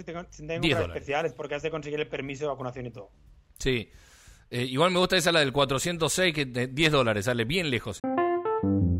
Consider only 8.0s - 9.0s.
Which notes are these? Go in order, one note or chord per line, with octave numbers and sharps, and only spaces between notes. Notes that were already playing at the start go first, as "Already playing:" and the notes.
C4
F4
A4
G2
F2